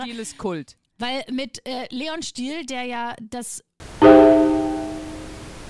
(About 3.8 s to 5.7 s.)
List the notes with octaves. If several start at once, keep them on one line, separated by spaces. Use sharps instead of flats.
D#4 G4 G#4 C5 E5 G5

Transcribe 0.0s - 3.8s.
Stil ist Kult. Weil mit äh, Leon Stiel, der ja das